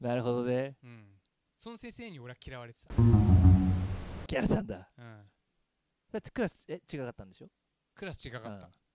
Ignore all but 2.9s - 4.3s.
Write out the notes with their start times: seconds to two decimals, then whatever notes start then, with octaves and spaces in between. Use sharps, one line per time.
2.98 A#2
3.13 G#2
3.29 F#2
3.44 F#2